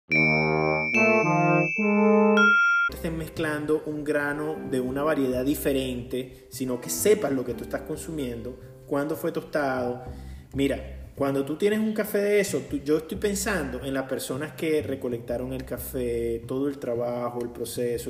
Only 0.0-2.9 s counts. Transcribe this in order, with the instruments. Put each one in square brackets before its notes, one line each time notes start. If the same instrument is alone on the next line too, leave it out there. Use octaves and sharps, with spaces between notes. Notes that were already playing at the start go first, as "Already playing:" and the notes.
[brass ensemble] D#2 [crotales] C#7 D7
[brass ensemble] A#2 A3 [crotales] E7
[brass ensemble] D#3 F3
G#3 A4
[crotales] F6